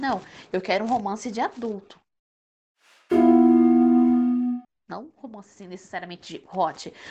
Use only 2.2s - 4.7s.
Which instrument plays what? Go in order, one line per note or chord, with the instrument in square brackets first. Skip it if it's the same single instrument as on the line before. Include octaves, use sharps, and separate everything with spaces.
[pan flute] B3 [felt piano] E4 F4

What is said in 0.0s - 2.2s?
Não, eu quero um romance de adulto.